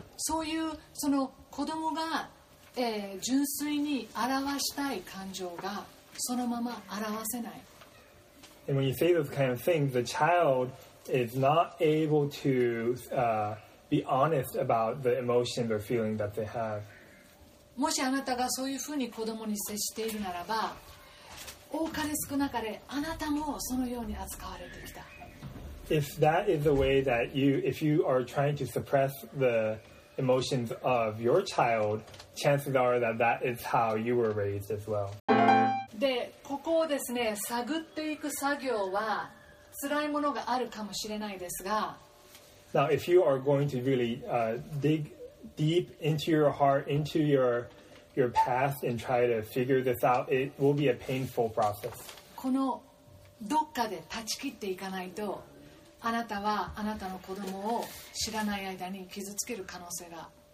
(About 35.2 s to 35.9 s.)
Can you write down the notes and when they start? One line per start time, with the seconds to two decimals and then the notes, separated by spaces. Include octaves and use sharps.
35.28 A#2 A3 C4 G5
35.38 F5
35.48 G5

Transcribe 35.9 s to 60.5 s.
でここをですね探っていく作業は辛いものがあるかもしれないですが Now, if you are going to really uh, dig deep into your heart, into your your past, and try to figure this out, it will be a painful process. このどっかで断ち切っていかないとあなたはあなたの子供を知らない間に傷つける可能性が